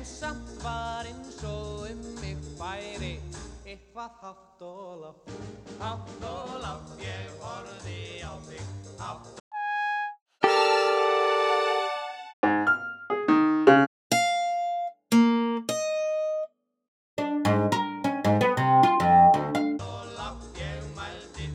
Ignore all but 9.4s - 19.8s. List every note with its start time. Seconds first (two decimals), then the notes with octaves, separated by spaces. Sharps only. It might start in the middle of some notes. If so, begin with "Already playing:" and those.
9.54 G#5
10.44 G4 A4 A#4 D5 A5 E6 F6
10.96 F#5 A5
12.43 G#2
12.67 F6
13.10 G#4
13.28 D#3
13.67 C#3
14.12 F5
15.12 A#3
15.69 D#5
17.18 D4
17.45 G#2
17.72 A#4
18.04 C#4
18.25 G#2
18.41 B3
18.57 C3
18.83 F4
19.00 F2
19.34 D2
19.55 F5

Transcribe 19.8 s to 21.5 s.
og látt ég mældi